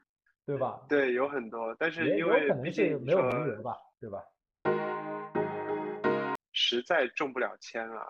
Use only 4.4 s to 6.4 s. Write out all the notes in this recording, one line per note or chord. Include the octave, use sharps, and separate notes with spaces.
D#3 G#3 D#4 F#4 A#4
G#2 D#3 F#3 D#4 G#4
G#4
C#3 G#3 D#4 F#4 A#4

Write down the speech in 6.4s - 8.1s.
实在中不了签了。